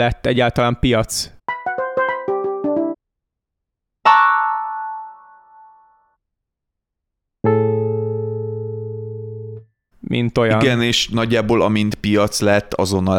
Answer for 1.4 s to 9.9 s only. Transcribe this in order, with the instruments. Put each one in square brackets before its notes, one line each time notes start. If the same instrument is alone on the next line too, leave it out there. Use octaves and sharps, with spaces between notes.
[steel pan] B5
F#5
C5
C5
B5
G4
G4
D4
E4
[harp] A5 A#5 C#6 D6 E6 F#6
[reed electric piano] A2 G#4 A4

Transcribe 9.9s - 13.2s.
mint olyan. Igen, és nagyjából amint piac lett, azonnal